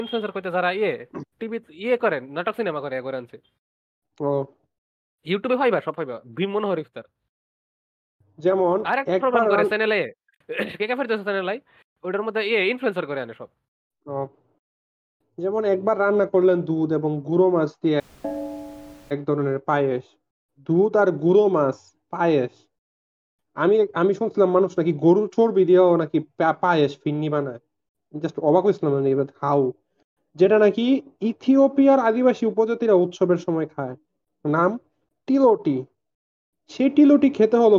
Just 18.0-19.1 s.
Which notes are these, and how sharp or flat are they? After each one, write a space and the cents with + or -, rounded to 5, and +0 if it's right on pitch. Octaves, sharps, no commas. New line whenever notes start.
D4 +15 C#5 +0 E5 +0